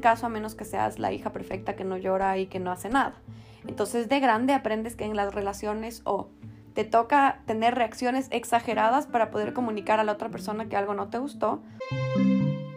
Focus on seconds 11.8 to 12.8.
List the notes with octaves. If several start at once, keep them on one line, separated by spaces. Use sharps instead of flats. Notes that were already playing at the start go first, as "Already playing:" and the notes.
Already playing: C5
C3
G3 C4
D3